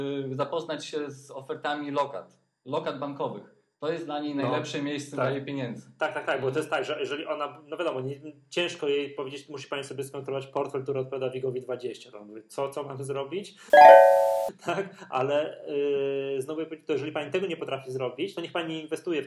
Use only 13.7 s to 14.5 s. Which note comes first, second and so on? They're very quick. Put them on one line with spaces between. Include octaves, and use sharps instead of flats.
D5 F#5 A5 E5 C#5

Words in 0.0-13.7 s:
y, zapoznać się z ofertami lokat, lokat bankowych. To jest dla niej No, najlepsze miejsce tak. dla jej pieniędzy. Tak, tak, tak, bo to jest tak, że jeżeli ona, no wiadomo, nie, ciężko jej powiedzieć, musi Pani sobie skontrolować portfel, który odpowiada WIG-owi 20. To mówię, co, co mam tu zrobić,